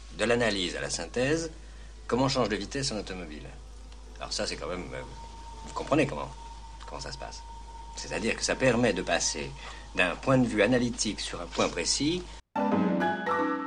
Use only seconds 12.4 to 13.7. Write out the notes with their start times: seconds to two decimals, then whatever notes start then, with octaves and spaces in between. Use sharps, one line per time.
12.56 G#3 B3 C#4 B4 D5 A5
12.72 G#2 F#3 C4
12.86 E3 D4
13.00 F4 E5 G#5 F#6 G#6
13.26 B4 A5 D6 E6 A#6
13.38 C#4 D#4 B4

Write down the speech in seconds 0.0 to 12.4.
de l'analyse à la synthèse, comment on change de vitesse en automobile. Alors ça, c'est quand même... Euh, vous comprenez comment, comment ça se passe C'est-à-dire que ça permet de passer d'un point de vue analytique sur un point précis